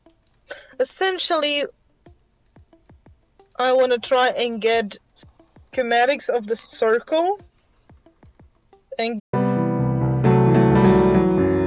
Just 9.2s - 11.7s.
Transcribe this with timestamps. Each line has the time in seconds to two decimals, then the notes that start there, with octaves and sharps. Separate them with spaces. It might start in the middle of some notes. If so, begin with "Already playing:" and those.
9.33 C3 G3 B3
9.56 E3
9.79 C2
10.01 C2
10.24 C3 F#3 A3
10.47 E3
10.54 F#3 A3
10.70 C2
10.75 G3
10.84 F#3
10.92 C2
11.14 E3 F#3
11.38 F#2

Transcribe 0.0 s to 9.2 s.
Essentially, I want to try and get schematics of the circle and